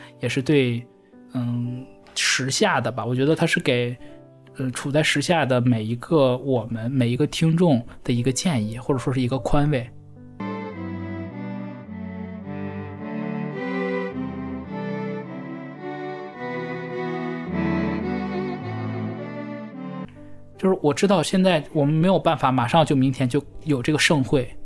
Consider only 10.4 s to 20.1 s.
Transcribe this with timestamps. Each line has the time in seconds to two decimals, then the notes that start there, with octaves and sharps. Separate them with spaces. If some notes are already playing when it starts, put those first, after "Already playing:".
Already playing: A2 G3 D4 A4 C5
10.73 G2 F#3 B3 E4
11.30 B2 G3 D4
11.86 F#2 F#3 A3
12.42 G2 D3 G3
12.98 D3 F#3 A3
13.54 F#3 C4 G4 B4
14.10 E2 C3 G3 C4
14.67 C3 E3 G3 D4 A4
15.23 D3 F#3 C4 E4
15.79 D3 G3 D4 F#4
16.35 C3 E3 B3 F#4 B4
16.92 E3 B3 F#4
17.48 E2 D3 F#3 A3 E4
18.03 D3 G3 B3 F#4
18.60 A2 E3 A3 C4 F#4
19.16 B2 A3 D4
19.73 D3 F#3 C4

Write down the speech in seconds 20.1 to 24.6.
就是我知道现在我们没有办法马上就明天就有这个盛会